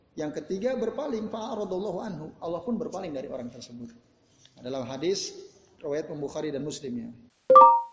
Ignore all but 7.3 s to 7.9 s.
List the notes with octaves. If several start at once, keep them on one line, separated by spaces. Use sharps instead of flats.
C5
D6
A#5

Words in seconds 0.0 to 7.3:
Yang ketiga berpaling fa'aradallahu anhu. Allah pun berpaling dari orang tersebut. Dalam hadis riwayat Bukhari dan Muslim ya.